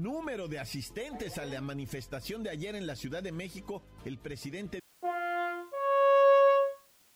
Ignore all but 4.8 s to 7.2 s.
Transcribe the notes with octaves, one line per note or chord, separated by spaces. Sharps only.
F4
C#5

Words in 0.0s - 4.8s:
número de asistentes a la manifestación de ayer en la Ciudad de México. El presidente